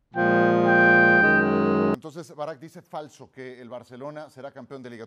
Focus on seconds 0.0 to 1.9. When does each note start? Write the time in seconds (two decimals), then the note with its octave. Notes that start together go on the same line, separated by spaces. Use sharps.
0.14 A#2 F3 G#3 G5
0.68 G5
1.21 F#2 D#3 G#3